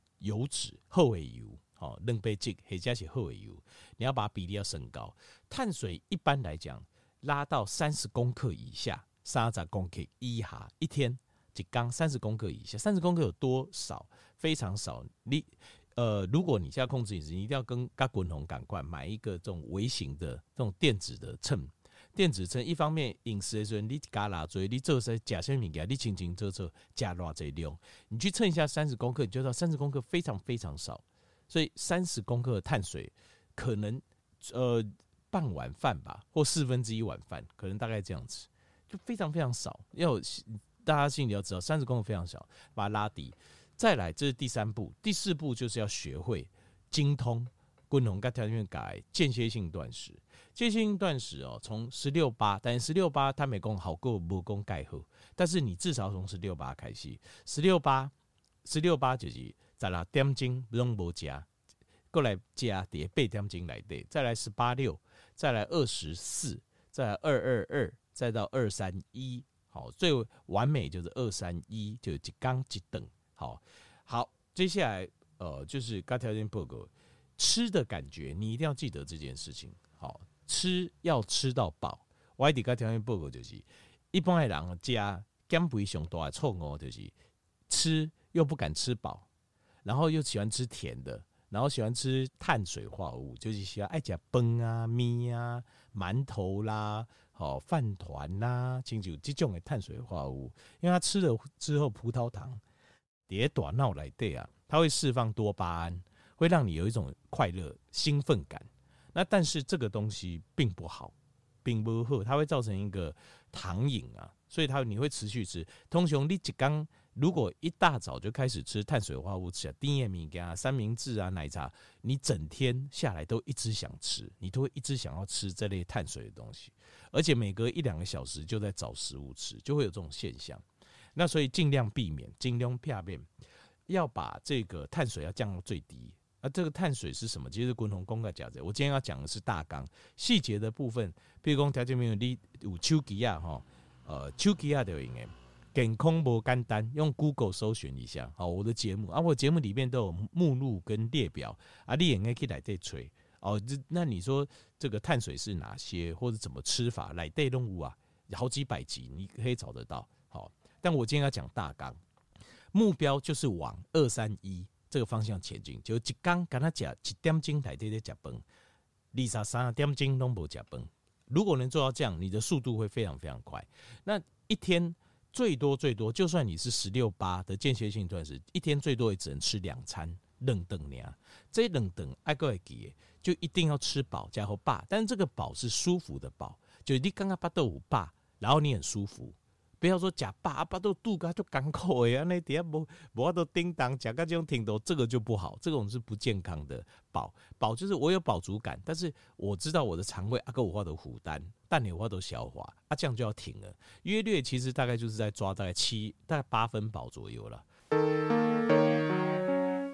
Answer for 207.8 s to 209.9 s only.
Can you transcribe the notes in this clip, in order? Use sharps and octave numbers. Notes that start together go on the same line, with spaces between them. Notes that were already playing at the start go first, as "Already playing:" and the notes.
D#3 A4
A#3
D#3 C#5
F#3
C#4